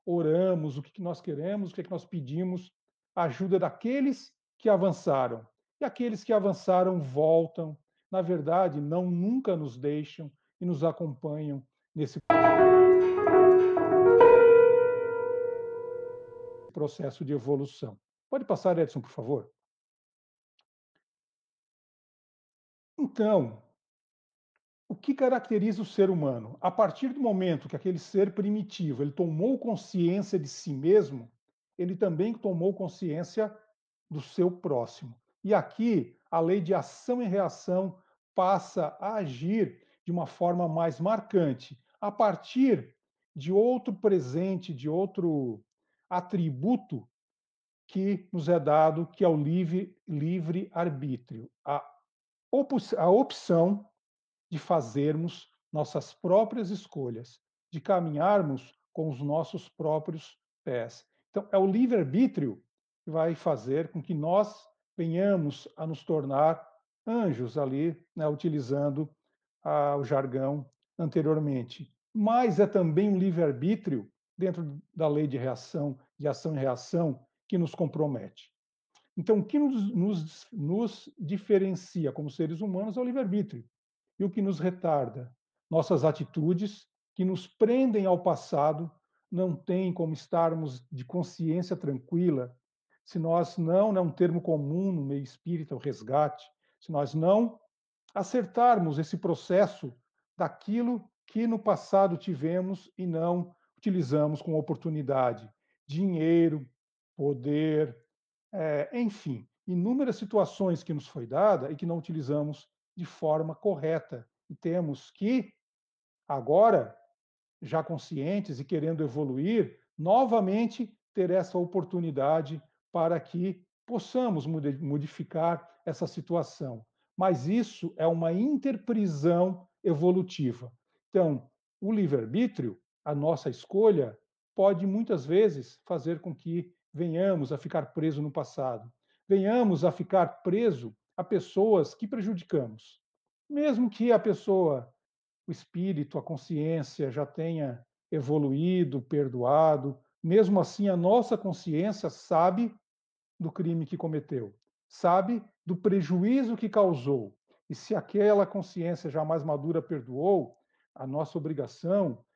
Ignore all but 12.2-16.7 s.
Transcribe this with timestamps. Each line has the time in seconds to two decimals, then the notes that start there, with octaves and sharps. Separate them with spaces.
12.30 E4
12.44 E4
12.58 F#4
12.73 F#4
13.17 G#4
13.27 E4
13.33 F#4
13.77 E4
13.91 F#4
14.06 A#4
14.20 B4
14.35 A#4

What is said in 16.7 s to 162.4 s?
processo de evolução. Pode passar, Edson, por favor? Então, o que caracteriza o ser humano? A partir do momento que aquele ser primitivo ele tomou consciência de si mesmo, ele também tomou consciência do seu próximo. E aqui a lei de ação e reação passa a agir de uma forma mais marcante, a partir de outro presente, de outro atributo que nos é dado, que é o livre, livre arbítrio, a, a opção de fazermos nossas próprias escolhas, de caminharmos com os nossos próprios pés. Então, é o livre-arbítrio que vai fazer com que nós venhamos a nos tornar anjos ali, né, utilizando ah, o jargão anteriormente. Mas é também um livre-arbítrio dentro da lei de reação, de ação e reação, que nos compromete. Então, o que nos, nos, nos diferencia como seres humanos é o livre-arbítrio. E o que nos retarda? Nossas atitudes que nos prendem ao passado não tem como estarmos de consciência tranquila se nós não, é um termo comum no meio espírita, o resgate, se nós não acertarmos esse processo daquilo que no passado tivemos e não utilizamos com oportunidade. Dinheiro, poder, é, enfim, inúmeras situações que nos foi dada e que não utilizamos de forma correta. E temos que, agora, já conscientes e querendo evoluir, novamente ter essa oportunidade para que possamos modificar essa situação. Mas isso é uma interprisão evolutiva. Então, o livre-arbítrio, a nossa escolha, pode muitas vezes fazer com que venhamos a ficar preso no passado, venhamos a ficar preso a pessoas que prejudicamos. Mesmo que a pessoa, o espírito, a consciência já tenha evoluído, perdoado, mesmo assim a nossa consciência sabe do crime que cometeu, sabe do prejuízo que causou. E se aquela consciência já mais madura perdoou, a nossa obrigação